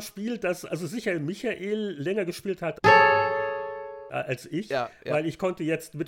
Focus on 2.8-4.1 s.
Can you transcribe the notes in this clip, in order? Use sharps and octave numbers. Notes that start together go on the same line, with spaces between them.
G#4 A4 C#5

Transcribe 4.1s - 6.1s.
als ich, ja, ja. weil ich konnte jetzt mit